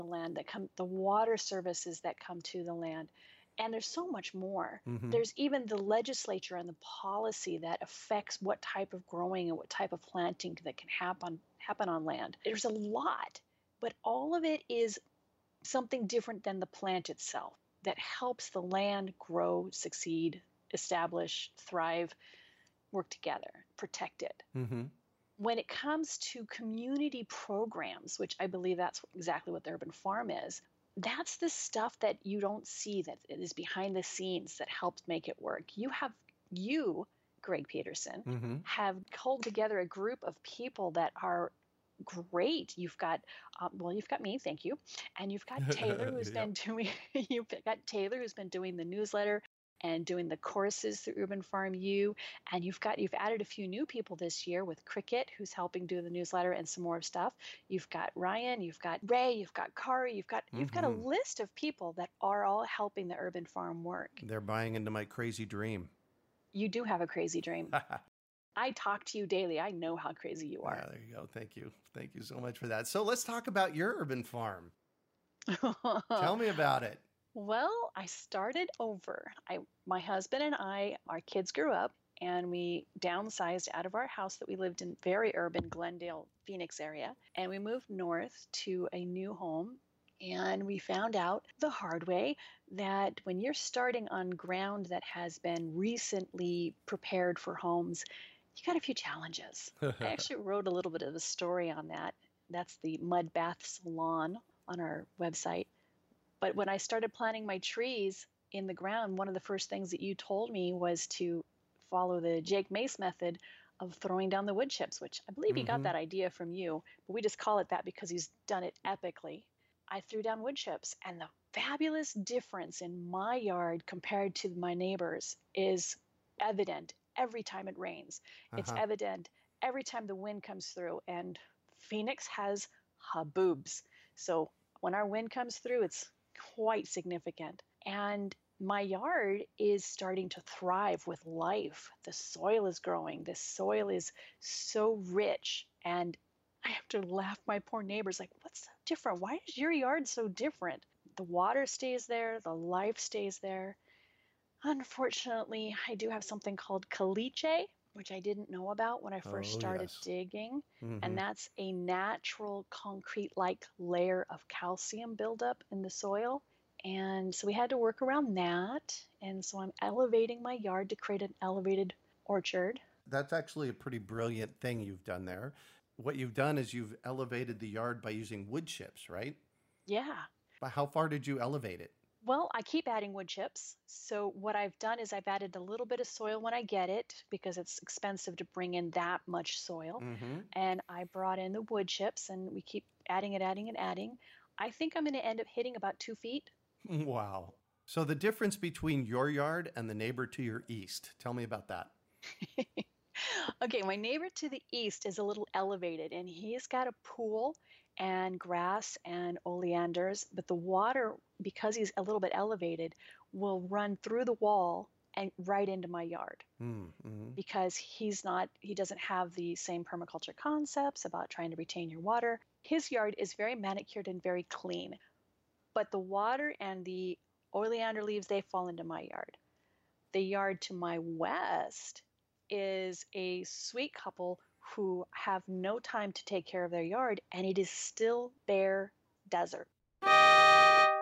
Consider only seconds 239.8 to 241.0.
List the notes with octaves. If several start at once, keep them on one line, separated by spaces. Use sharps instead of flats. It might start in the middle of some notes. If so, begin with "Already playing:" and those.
G4 D#5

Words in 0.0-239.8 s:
land, that come the water services that come to the land and there's so much more. Mm-hmm. There's even the legislature and the policy that affects what type of growing and what type of planting that can happen happen on land. There's a lot, but all of it is something different than the plant itself that helps the land grow, succeed, establish, thrive, work together, protect it. Mm-hmm. When it comes to community programs, which I believe that's exactly what the urban farm is, that's the stuff that you don't see that is behind the scenes that helped make it work. You have you Greg Peterson, mm-hmm. have called together a group of people that are great. You've got, um, well, you've got me, thank you, and you've got Taylor who's yep. been doing. you've got Taylor who's been doing the newsletter and doing the courses through Urban Farm U, and you've got you've added a few new people this year with Cricket, who's helping do the newsletter and some more stuff. You've got Ryan, you've got Ray, you've got Kari, you've got mm-hmm. you've got a mm-hmm. list of people that are all helping the Urban Farm work. They're buying into my crazy dream you do have a crazy dream. I talk to you daily. I know how crazy you are. Yeah, there you go. Thank you. Thank you so much for that. So let's talk about your urban farm. Tell me about it. Well, I started over. I my husband and I, our kids grew up and we downsized out of our house that we lived in very urban Glendale, Phoenix area, and we moved north to a new home and we found out the hard way that when you're starting on ground that has been recently prepared for homes, you got a few challenges. I actually wrote a little bit of a story on that. That's the Mud Bath Salon on our website. But when I started planting my trees in the ground, one of the first things that you told me was to follow the Jake Mace method of throwing down the wood chips, which I believe he got Mhm. that idea from you, but we just call it that because he's done it epically. I threw down wood chips, and the fabulous difference in my yard compared to my neighbors is evident every time it rains. It's Uh-huh. evident every time the wind comes through, and Phoenix has haboobs. So when our wind comes through, it's quite significant. And my yard is starting to thrive with life. The soil is growing. The soil is so rich. And I have to laugh my poor neighbors like, what's so different? Why is your yard so different? The water stays there, the life stays there. Unfortunately, I do have something called caliche, which I didn't know about when I first Oh, started yes. digging. Mhm. And that's a natural concrete like layer of calcium buildup in the soil. And so we had to work around that. And so I'm elevating my yard to create an elevated orchard. That's actually a pretty brilliant thing you've done there. What you've done is you've elevated the yard by using wood chips, right? Yeah. But how far did you elevate it? Well, I keep adding wood chips. So what I've done is I've added a little bit of soil when I get it because it's expensive to bring in that much soil. Mm-hmm. And I brought in the wood chips and we keep adding and adding and adding. I think I'm going to end up hitting about two feet. Wow. So the difference between your yard and the neighbor to your east, tell me about that. Okay, my neighbor to the east is a little elevated and he's got a pool and grass and oleanders, but the water, because he's a little bit elevated, will run through the wall and right into my yard Mm-hmm. because he's not, he doesn't have the same permaculture concepts about trying to retain your water. His yard is very manicured and very clean, but the water and the oleander leaves, they fall into my yard. The yard to my west is a sweet couple who have no time to take care of their yard, and it is still bare desert.